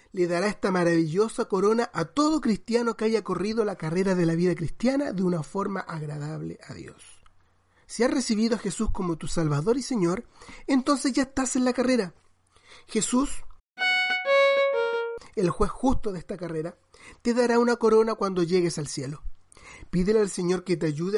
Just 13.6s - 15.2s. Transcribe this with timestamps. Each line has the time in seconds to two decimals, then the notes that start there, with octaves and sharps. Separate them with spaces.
13.79 F#5
14.26 C#5
14.74 A#4